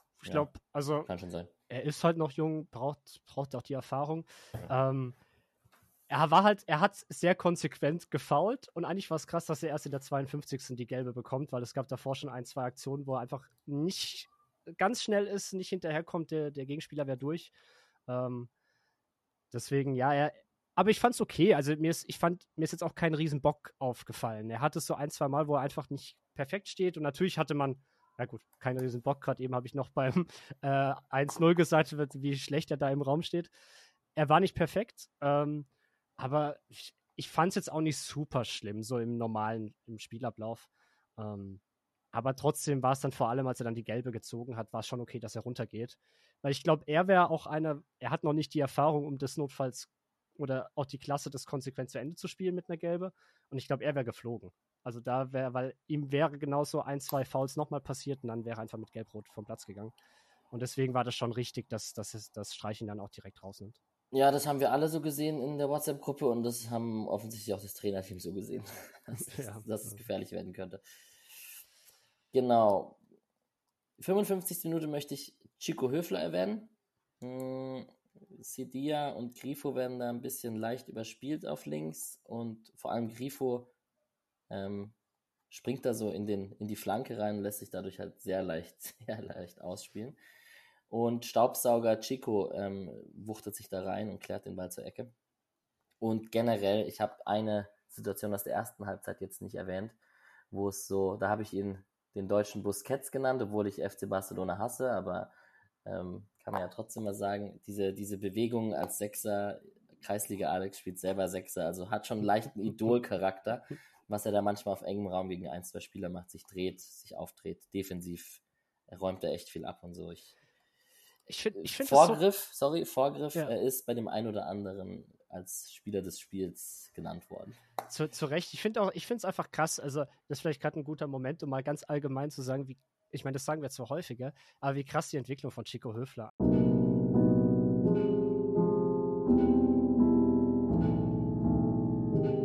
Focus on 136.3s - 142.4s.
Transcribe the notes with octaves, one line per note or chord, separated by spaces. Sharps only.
C2 A#2 F#3 B3 D#4
C2 A#2 F#3 B3 D#4
C3 F3 G#3
C3 F3 G#3
E2 B2 G3 C4 E4
E2 B2 G3 C4 E4
B1 A2 E3
B1 A2 E3
C3 D#3 G#3 C4